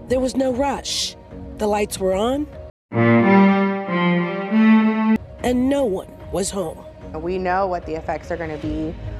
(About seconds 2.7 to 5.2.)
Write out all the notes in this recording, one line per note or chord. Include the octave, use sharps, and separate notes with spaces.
A#2
G3
F3
G3
A3
A3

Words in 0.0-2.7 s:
There was no rush. The lights were on,